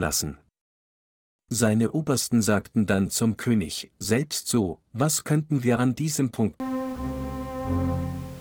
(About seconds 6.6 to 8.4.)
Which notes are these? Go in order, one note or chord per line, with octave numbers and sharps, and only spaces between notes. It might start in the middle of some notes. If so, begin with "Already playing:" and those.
Already playing: C4
C#2 C3 C4
F1 F2 C#3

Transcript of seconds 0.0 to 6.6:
lassen. Seine Obersten sagten dann zum König, selbst so, was könnten wir an diesem Punkt